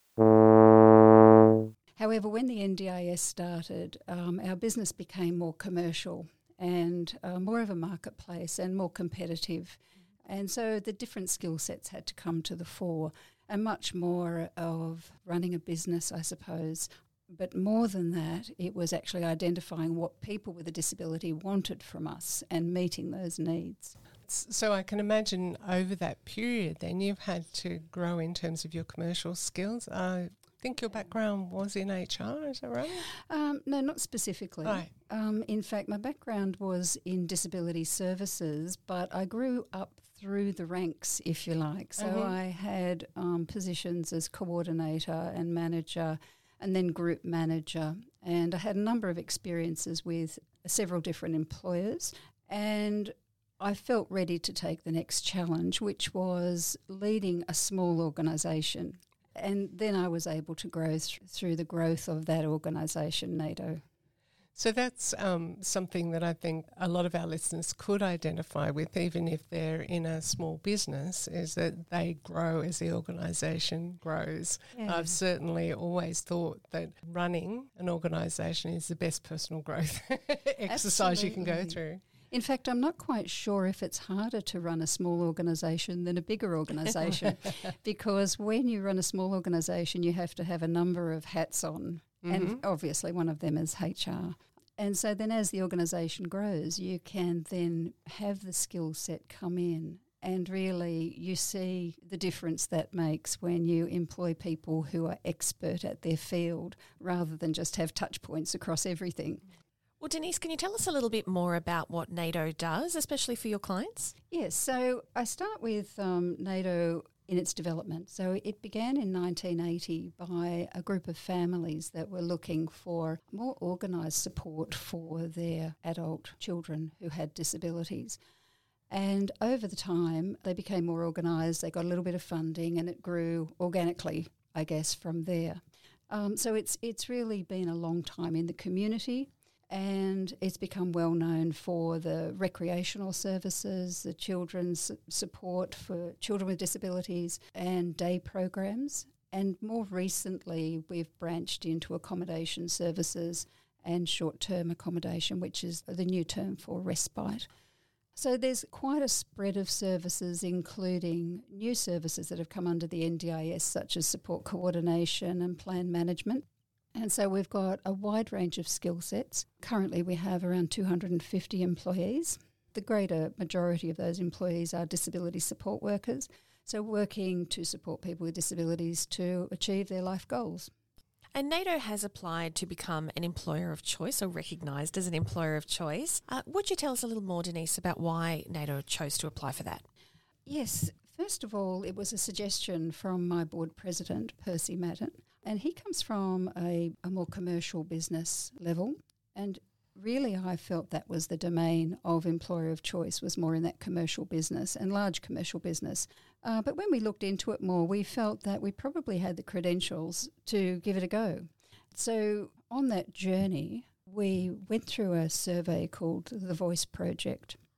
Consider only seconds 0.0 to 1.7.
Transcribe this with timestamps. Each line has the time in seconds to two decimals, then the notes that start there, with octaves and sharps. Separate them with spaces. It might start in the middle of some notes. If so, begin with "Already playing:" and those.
0.19 A2